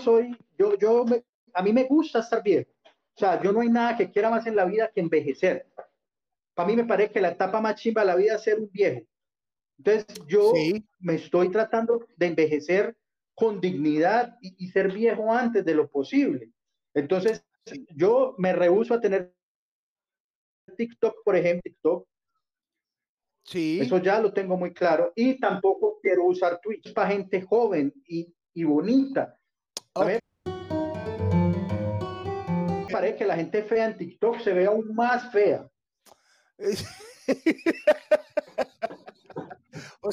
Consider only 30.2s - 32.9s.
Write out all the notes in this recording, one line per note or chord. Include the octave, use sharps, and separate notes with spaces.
F#4
D#4
A3
A4
G2
F3
G3
G#2
F#4
G4
F3
G4